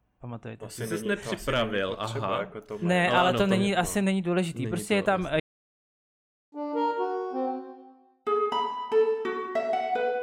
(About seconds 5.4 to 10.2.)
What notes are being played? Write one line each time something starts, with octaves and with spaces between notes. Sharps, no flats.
D4
A#4
F#4
C4
G#4
B5
A4
F#4
E5
F#5
B4